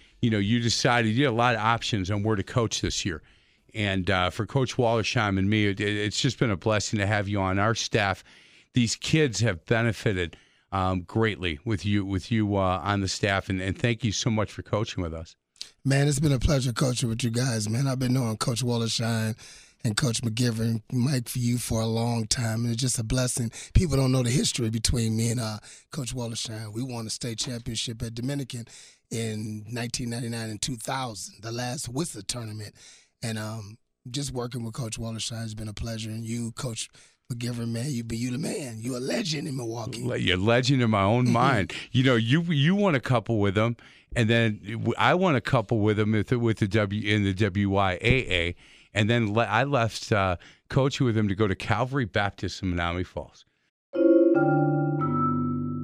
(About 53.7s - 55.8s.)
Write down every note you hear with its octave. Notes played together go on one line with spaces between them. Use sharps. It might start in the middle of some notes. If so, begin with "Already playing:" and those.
C#4 E4 F4 C5 C#5
D3 D4 D5 G5 F6
G2 B3 E6